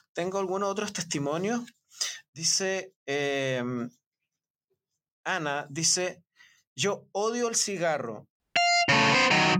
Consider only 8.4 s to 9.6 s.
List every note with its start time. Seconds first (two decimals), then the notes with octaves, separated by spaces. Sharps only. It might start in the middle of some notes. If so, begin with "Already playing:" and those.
8.57 F5
8.89 C#3 A3
9.12 B3 C5
9.31 D#3 F#3